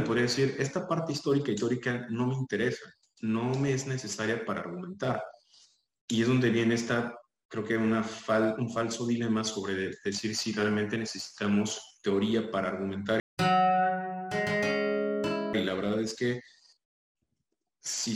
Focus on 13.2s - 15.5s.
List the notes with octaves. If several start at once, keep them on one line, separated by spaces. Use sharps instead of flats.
F#3
G#3
G#3
C#4
E4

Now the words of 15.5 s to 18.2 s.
y la verdad es que si